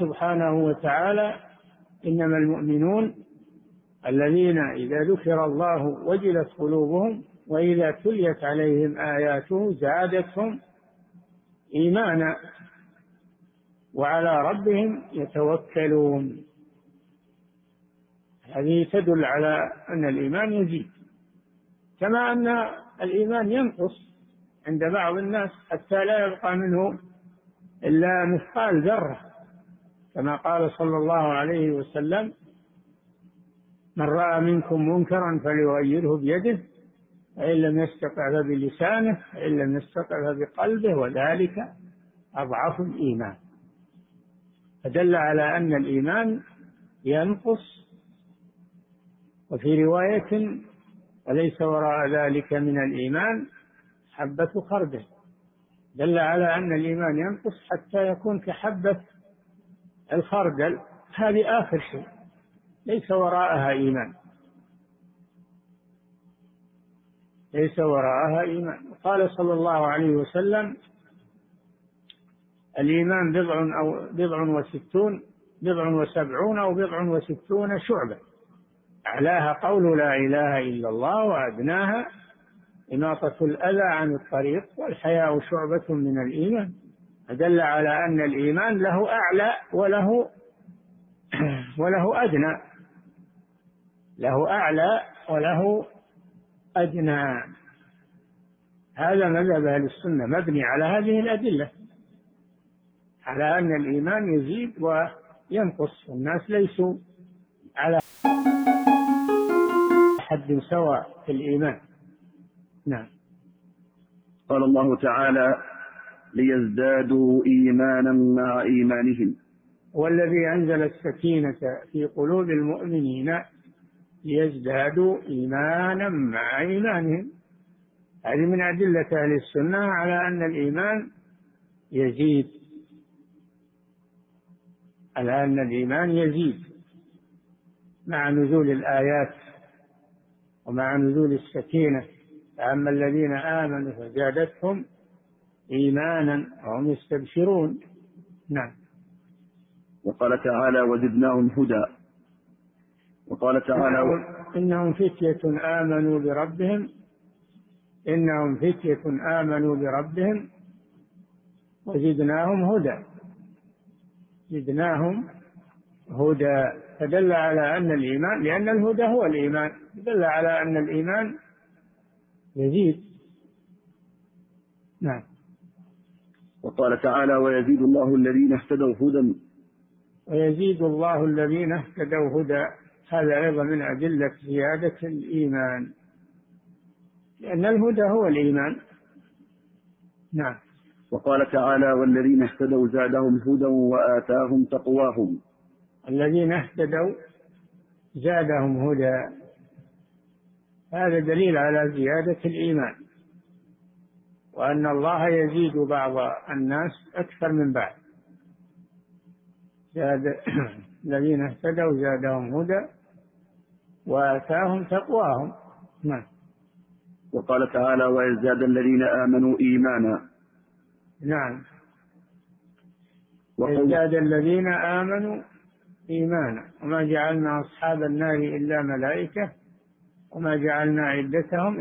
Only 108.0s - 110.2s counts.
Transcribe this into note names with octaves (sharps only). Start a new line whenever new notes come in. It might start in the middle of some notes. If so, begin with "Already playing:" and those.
C#4 G#5
C#4 F#5
C#4 F#5
C#4 G#5
C#4
G#4
F4
F4
F4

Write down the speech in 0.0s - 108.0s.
سبحانه وتعالى إنما المؤمنون الذين إذا ذكر الله وجلت قلوبهم وإذا تليت عليهم آياته زادتهم إيمانا. وعلى ربهم يتوكلون. هذه تدل على أن الإيمان يزيد كما أن الإيمان ينقص عند بعض الناس حتى لا يبقى منه إلا مثقال ذرة. كما قال صلى الله عليه وسلم من رأى منكم منكرا فليغيره بيده فإن لم يستطع فبلسانه فإن لم يستطع فبقلبه وذلك أضعف الإيمان. فدل على أن الإيمان ينقص. وفي رواية وليس وراء ذلك من الإيمان؟ حبة خردل دل على أن الإيمان ينقص حتى يكون كحبة الخردل هذه آخر شيء. ليس وراءها إيمان. ليس وراءها إيمان. قال صلى الله عليه وسلم الإيمان بضع أو بضع وستون بضع وسبعون أو بضع وستون شعبة. أعلاها قول لا إله إلا الله وأدناها إماطة الأذى عن الطريق والحياء شعبة من الإيمان. فدل على أن الإيمان له أعلى وله وله أدنى. له أعلى وله أدنى. هذا مذهب أهل السنة مبني على هذه الأدلة. على أن الإيمان يزيد وينقص. والناس ليسوا على